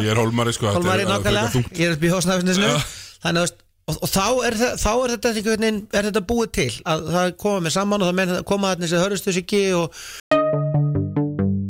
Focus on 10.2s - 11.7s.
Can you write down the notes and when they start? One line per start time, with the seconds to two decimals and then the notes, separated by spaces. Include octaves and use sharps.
10.31 D3 D#5
10.53 D3
10.74 D3
10.95 G2
11.16 D3
11.39 G2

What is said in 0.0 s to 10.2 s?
Ég er hólmari sko Hólmari nákvæmlega, ég er bjóð á Já. þannig að og, og þá, er það, þá er þetta veginn, er þetta búið til að það koma með saman og það menn, koma þarna þessi hörustusiki og,